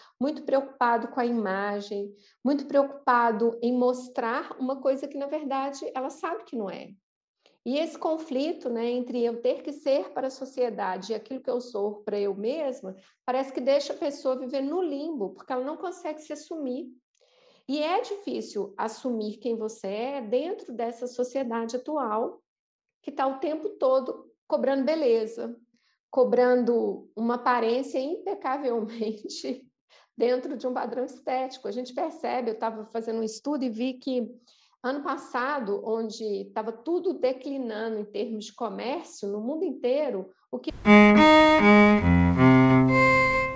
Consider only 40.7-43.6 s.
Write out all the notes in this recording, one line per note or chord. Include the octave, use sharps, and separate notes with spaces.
G#3
D#4
G#3
F2
C3
C5